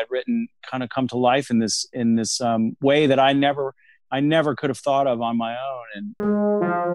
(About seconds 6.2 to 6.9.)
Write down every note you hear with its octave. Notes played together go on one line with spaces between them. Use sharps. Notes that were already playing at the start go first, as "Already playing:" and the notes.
Already playing: G#3
F3